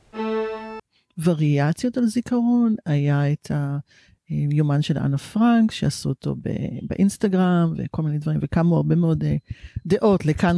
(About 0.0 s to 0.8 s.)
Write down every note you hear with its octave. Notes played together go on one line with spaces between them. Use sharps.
A3 A4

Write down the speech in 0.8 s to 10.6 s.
וריאציות על זיכרון, היה את היומן של אנה פרנק שעשו אותו באינסטגרם וכל מיני דברים וקמו הרבה מאוד אה, דעות לכאן